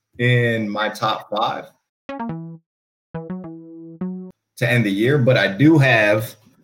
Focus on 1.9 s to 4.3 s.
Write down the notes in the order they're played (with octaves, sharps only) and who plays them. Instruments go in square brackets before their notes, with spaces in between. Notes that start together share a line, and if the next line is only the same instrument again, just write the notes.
[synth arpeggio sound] C#4
A#3
E3
E3
F#3
E3
F#3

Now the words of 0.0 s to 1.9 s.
in my top five